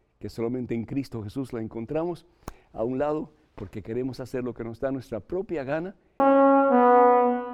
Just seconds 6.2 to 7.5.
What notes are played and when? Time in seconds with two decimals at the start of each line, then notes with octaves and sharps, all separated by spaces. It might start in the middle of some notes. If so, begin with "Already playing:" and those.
Already playing: C#4
6.70 B3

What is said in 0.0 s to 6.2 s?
que solamente en Cristo Jesús la encontramos a un lado porque queremos hacer lo que nos da nuestra propia gana